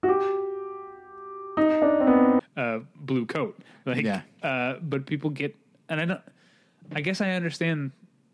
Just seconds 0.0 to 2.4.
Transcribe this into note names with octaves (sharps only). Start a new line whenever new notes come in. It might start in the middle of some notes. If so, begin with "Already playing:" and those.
F#4
G4
D#4
D4
C4
B3